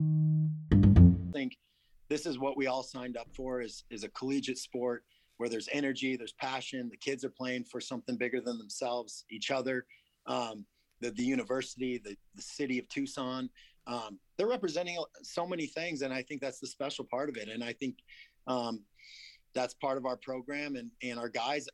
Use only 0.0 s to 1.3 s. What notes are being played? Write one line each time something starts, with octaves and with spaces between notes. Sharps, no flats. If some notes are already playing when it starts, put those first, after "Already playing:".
Already playing: D#3
G2
G2
F2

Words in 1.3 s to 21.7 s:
think this is what we all signed up for is is a collegiate sport where there's energy there's passion the kids are playing for something bigger than themselves each other. Um, the, the university the, the city of tucson um, they're representing so many things and i think that's the special part of it. And i think um, that's part of our program and and our guys.